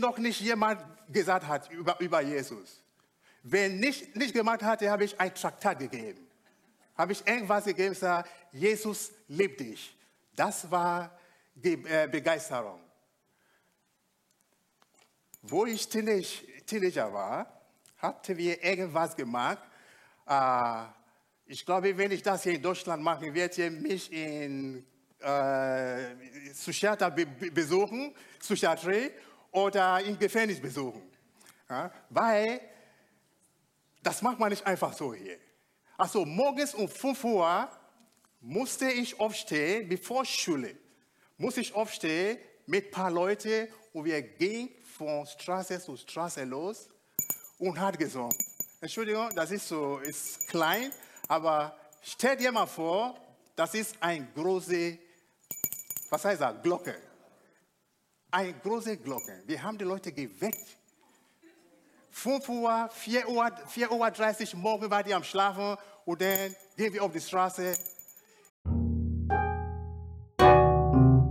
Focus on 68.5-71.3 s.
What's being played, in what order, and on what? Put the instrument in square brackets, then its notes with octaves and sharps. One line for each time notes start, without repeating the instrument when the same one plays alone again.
[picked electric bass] E2 A#2
[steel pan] G#4 G5
[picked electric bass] D2 B2 D#3 [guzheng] F#4 [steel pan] B4 D5 G#5
[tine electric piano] C3